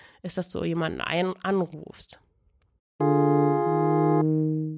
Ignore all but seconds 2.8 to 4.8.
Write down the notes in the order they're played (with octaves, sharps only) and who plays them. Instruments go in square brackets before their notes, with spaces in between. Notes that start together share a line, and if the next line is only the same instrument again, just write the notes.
[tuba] D3 [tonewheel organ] F4 G#4
[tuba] D#3